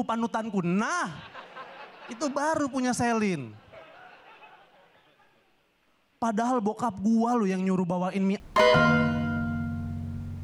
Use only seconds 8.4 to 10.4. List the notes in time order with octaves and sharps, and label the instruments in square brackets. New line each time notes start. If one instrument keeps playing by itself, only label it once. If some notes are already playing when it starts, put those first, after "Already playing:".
[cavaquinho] B4 D#5 C6
[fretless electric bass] F#1 D#3 A#3 [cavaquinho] F5